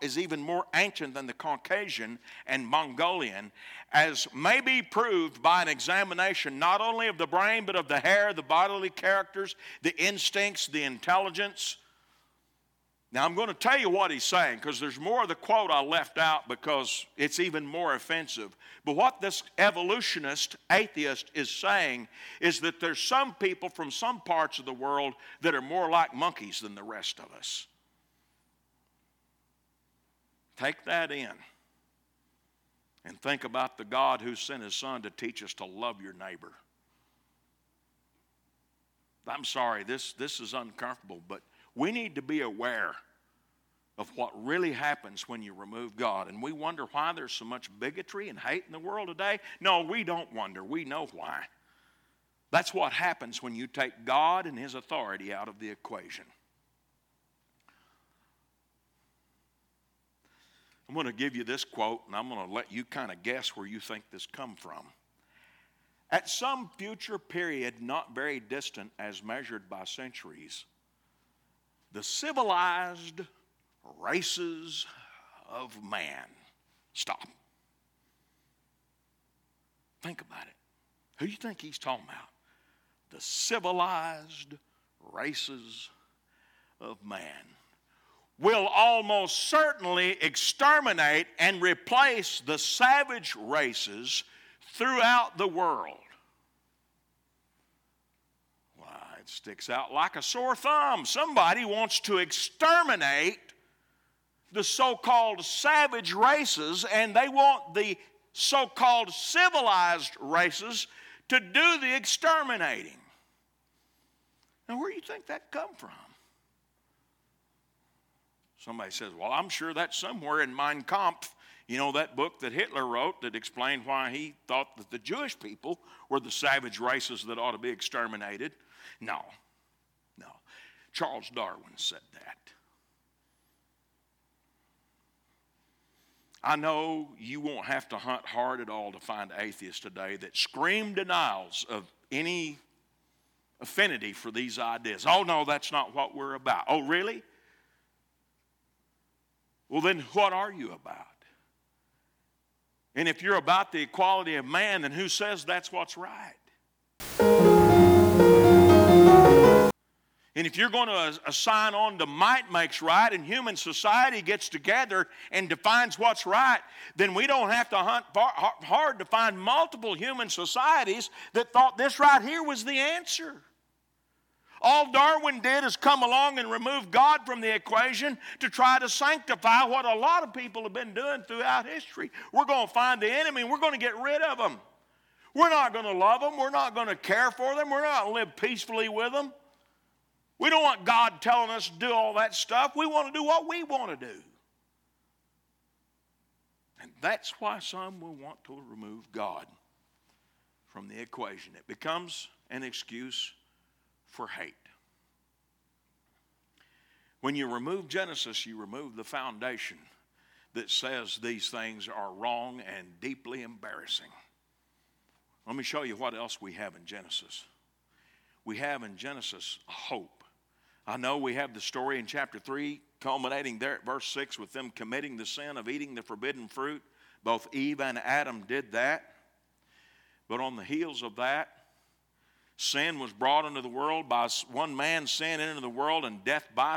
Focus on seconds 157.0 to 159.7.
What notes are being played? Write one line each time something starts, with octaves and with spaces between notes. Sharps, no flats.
G#3 A#4
F3
G#4
G#1
F4
F#2
G#3
F3
A#4
G#1
F4
F#2
G#3 D#4
F3 F4
D#2 F#4
C#3 A#4
G#3 B4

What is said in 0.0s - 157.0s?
is even more ancient than the Caucasian and Mongolian, as may be proved by an examination not only of the brain, but of the hair, the bodily characters, the instincts, the intelligence, now, I'm going to tell you what he's saying because there's more of the quote I left out because it's even more offensive. But what this evolutionist, atheist, is saying is that there's some people from some parts of the world that are more like monkeys than the rest of us. Take that in and think about the God who sent his son to teach us to love your neighbor. I'm sorry, this, this is uncomfortable, but we need to be aware of what really happens when you remove God. And we wonder why there's so much bigotry and hate in the world today. No, we don't wonder. We know why. That's what happens when you take God and His authority out of the equation. I'm going to give you this quote, and I'm going to let you kind of guess where you think this come from. At some future period, not very distant as measured by centuries, the civilized races of man. Stop. Think about it. Who do you think he's talking about? The civilized races of man will almost certainly exterminate and replace the savage races throughout the world. Why, it sticks out like a sore thumb. Somebody wants to exterminate the so called savage races, and they want the so called civilized races to do the exterminating. Now, where do you think that come from? Somebody says, Well, I'm sure that's somewhere in Mein Kampf, you know, that book that Hitler wrote that explained why he thought that the Jewish people were the savage races that ought to be exterminated. No, no. Charles Darwin said that. I know you won't have to hunt hard at all to find atheists today that scream denials of any affinity for these ideas. Oh, no, that's not what we're about. Oh, really? Well, then what are you about? And if you're about the equality of man, then who says that's what's right?